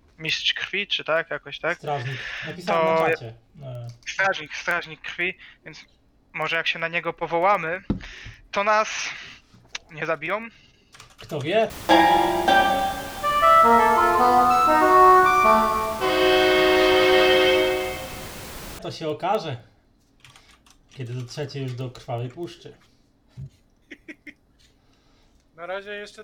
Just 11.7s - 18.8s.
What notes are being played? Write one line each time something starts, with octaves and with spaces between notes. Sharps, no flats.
F3 G3 E4 G#5 A#5
G3 C#4 G4 G5
D5
E5
A#3
A4
F4
B3
E6
D#4
F#4
D6
A3
D#4 F#4 C5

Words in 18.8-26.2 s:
to się okaże. Kiedy dotrzecie już do krwawej puszczy. Na razie jeszcze